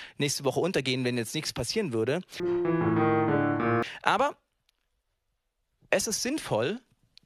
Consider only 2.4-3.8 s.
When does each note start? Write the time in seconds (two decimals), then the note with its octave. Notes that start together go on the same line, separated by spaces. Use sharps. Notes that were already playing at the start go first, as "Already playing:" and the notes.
Already playing: F3
2.65 E3
2.81 A2
2.96 D#3
3.28 D3 G#3
3.60 A#2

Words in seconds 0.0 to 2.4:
nächste Woche untergehen, wenn jetzt nichts passieren würde.